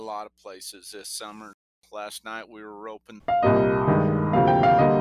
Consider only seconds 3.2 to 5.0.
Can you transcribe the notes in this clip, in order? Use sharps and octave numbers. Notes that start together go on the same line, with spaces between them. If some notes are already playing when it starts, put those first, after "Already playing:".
F5
C2 A#2 G3 A#3 D#5
G2 D#3 G#3
D2 C3 F3 A#3 F5
G5
F5
D3 G3 A#3 D#5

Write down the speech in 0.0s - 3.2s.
lot of places this summer last night. We were roping